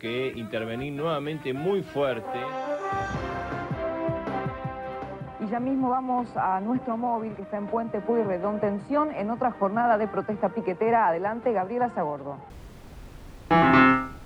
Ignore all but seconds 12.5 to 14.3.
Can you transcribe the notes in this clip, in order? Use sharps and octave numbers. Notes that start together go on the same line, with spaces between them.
E3
C3
C3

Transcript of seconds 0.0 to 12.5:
que intervenir nuevamente muy fuerte. Y ya mismo vamos a nuestro móvil que está en Puente Pueyrredón. Tensión en otra jornada de protesta piquetera. Adelante, Gabriela Sagordo.